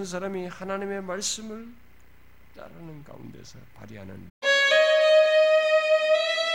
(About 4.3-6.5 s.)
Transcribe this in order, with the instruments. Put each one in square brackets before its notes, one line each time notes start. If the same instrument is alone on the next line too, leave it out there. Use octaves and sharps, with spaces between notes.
[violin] C#5
D#5
D#5
D#5
E5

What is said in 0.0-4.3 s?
사람이 하나님의 말씀을 따르는 가운데서 발휘하는